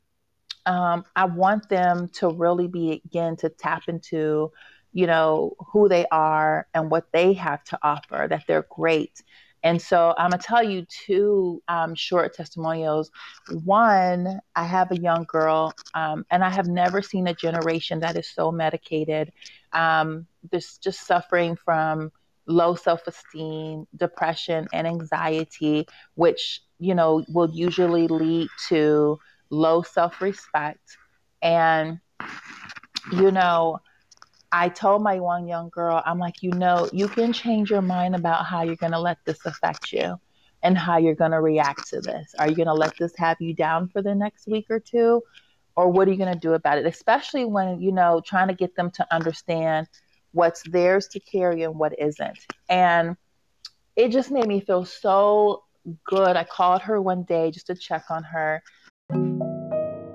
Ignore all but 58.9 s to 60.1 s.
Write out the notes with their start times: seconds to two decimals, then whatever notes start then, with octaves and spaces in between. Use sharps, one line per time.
59.10 D#3 F#3 B3 F#4
59.41 E5
59.71 D#5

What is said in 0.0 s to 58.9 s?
um, I want them to really begin to tap into, you know, who they are and what they have to offer, that they're great. And so I'm going to tell you two um, short testimonials. One, I have a young girl, um, and I have never seen a generation that is so medicated. Um, this just suffering from low self-esteem, depression, and anxiety, which you know will usually lead to low self-respect. And you know, I told my one young girl, I'm like, you know, you can change your mind about how you're going to let this affect you and how you're going to react to this. Are you going to let this have you down for the next week or two? Or what are you going to do about it? Especially when, you know, trying to get them to understand what's theirs to carry and what isn't. And it just made me feel so good. I called her one day just to check on her.